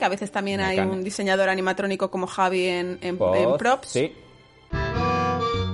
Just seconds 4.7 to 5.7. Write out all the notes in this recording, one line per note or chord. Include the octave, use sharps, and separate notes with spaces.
C#2 A2 G3 E4
F#2 B2 E3 A#3 B3
A#4 D6
F#2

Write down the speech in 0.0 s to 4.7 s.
Que a veces también hay un diseñador animatrónico como Javi en, en- Poz, en props. Sí.